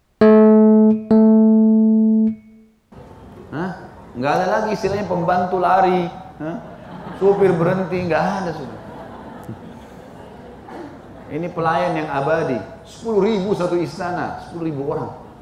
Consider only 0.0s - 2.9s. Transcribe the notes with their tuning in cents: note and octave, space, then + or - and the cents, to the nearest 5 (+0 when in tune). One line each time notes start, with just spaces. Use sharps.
A3 -30
A3 -5